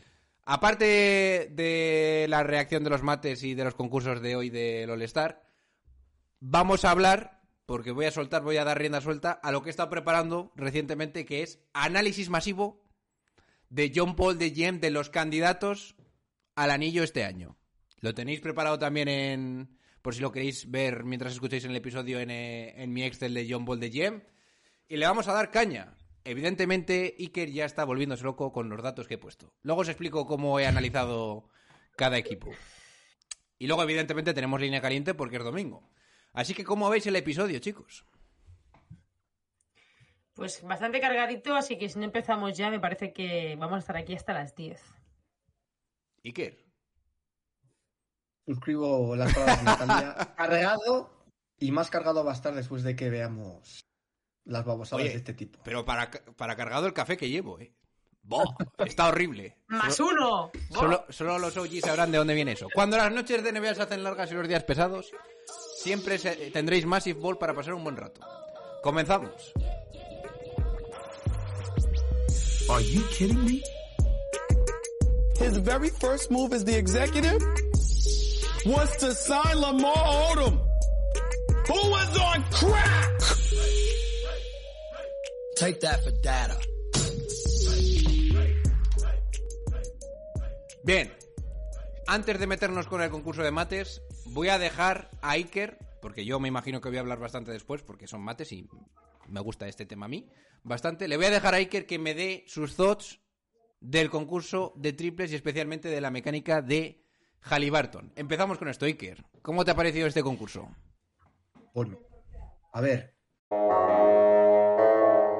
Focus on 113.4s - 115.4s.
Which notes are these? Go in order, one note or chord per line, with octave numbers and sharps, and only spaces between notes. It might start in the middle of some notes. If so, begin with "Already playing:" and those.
G#2
F#2
G#2
A2
G#2